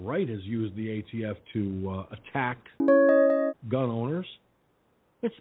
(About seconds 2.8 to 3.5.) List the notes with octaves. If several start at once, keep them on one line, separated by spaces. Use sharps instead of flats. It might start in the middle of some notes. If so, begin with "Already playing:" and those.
Already playing: C#4 E4 G#4
C#5
D#5
D#5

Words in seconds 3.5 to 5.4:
gun owners. It's